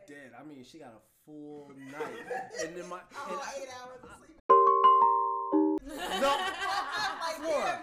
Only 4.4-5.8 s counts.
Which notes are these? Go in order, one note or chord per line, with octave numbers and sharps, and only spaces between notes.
G4 A#4 C#5 C6
C#6
C6
A#5
D#4 G4 C#5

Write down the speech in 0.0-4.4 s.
dead. I mean, she got a full night, and then my oh, and All I- eight hours of sleep.